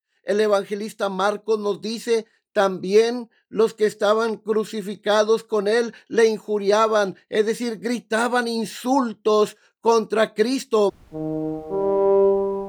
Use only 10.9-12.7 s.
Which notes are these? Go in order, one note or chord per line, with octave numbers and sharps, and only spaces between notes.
D#3
G3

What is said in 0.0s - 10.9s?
El evangelista Marcos nos dice, también los que estaban crucificados con él le injuriaban, es decir, gritaban insultos contra Cristo.